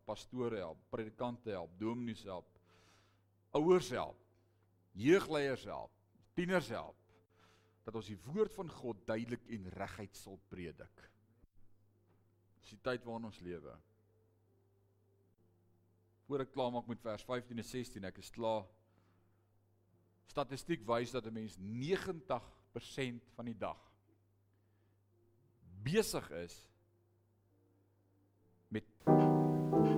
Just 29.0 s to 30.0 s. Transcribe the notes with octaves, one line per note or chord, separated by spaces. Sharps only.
D#3 F#3 B3 D#4 G4
D#3 A3 E4 G4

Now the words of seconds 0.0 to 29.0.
pastore help, predikante help, dominees help, ouers help, jeugleiers help, tieners help dat ons die woord van God duidelik en reguit sal predik. Dis die tyd waarin ons lewe. Voor ek klaar maak met vers 15 en 16, ek is klaar. Statistiek wys dat 'n mens 90% van die dag besig is met